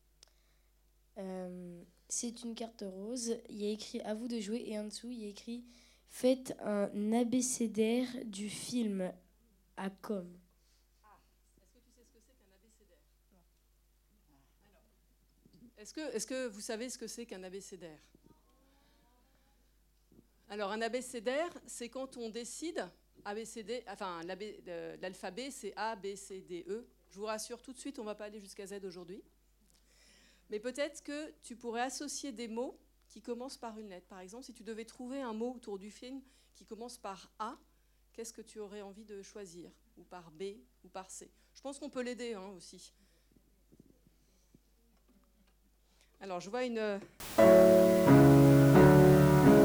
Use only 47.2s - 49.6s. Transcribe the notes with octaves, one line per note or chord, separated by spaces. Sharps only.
A2 F#3 C#5 E5
C#2 C#3 E3 G#3
D2 D3 F#3
C#3 E3 G#3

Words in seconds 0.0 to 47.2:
euh, c'est une carte rose. Il y a écrit à vous de jouer et en dessous il y a écrit faites un abécédaire du film à com. Est-ce que, est que, vous savez ce que c'est qu'un abécédaire? Alors, un abécédaire, c'est quand on décide, ABCD, enfin, l'alphabet, c'est A, B, C, D, E. Je vous rassure tout de suite, on ne va pas aller jusqu'à Z aujourd'hui. Mais peut-être que tu pourrais associer des mots qui commencent par une lettre. Par exemple, si tu devais trouver un mot autour du film qui commence par A, qu'est-ce que tu aurais envie de choisir? Ou par B, ou par C Je pense qu'on peut l'aider hein, aussi. Alors, je vois une,